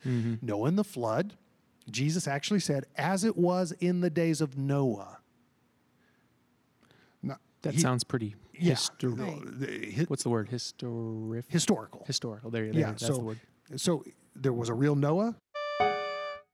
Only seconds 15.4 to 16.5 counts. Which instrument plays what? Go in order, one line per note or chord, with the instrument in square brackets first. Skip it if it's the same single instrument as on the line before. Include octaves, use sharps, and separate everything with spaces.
[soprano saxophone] D5
[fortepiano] G#4 F#5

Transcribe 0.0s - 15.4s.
Mm-hmm. Noah and the flood. Jesus actually said, "As it was in the days of Noah." Now, That he- sounds pretty yeah, histor- no, the- hi- What's the word? Historic. historical. Historical. There you go. yeah, That's so the word. so there was a real Noah.